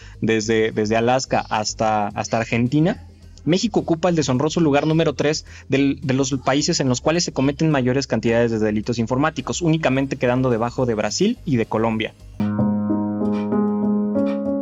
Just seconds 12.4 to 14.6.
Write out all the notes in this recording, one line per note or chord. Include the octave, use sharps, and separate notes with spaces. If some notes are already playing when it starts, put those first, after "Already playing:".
Already playing: G#2
G#2
D#4
G#3
G#3
G#3
C#4
C#4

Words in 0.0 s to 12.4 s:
desde, desde Alaska hasta, hasta Argentina, México ocupa el deshonroso lugar número 3 de los países en los cuales se cometen mayores cantidades de delitos informáticos, únicamente quedando debajo de Brasil y de Colombia.